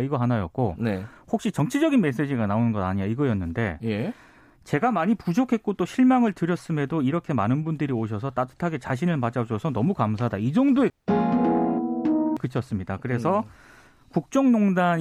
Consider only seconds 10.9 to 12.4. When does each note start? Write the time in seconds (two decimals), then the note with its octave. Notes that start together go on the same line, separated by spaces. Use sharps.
11.08 F3 G#3 A#3 C#4 F4 G#4
11.20 A#3
11.32 B3
11.45 E4
12.05 D#4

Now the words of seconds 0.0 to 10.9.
이거 하나였고 네. 혹시 정치적인 메시지가 나오는 것 아니야 이거였는데 예. 제가 많이 부족했고 또 실망을 드렸음에도 이렇게 많은 분들이 오셔서 따뜻하게 자신을 맞아줘서 너무 감사하다 이 정도에